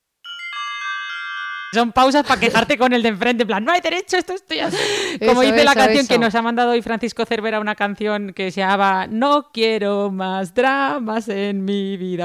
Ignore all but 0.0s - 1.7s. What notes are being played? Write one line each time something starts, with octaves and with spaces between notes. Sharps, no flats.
F6 F#7
C7
D6 G#6
G#6
D6 G6
F6
F#6